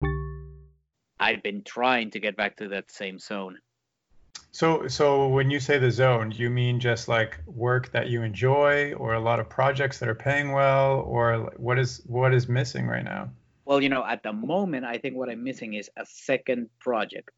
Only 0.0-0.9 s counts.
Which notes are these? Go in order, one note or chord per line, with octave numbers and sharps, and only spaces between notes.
C2 D3 G4 C#6 A6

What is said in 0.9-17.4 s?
I've been trying to get back to that same zone. So, so when you say the zone, you mean just like work that you enjoy, or a lot of projects that are paying well, or what is what is missing right now? Well, you know, at the moment, I think what I'm missing is a second project.